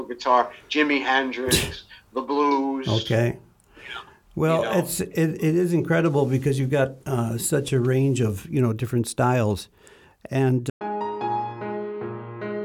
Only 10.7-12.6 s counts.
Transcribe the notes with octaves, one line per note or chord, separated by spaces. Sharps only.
G#3 G#5
A#5
A#2 G#5
G#3
A#2
G#3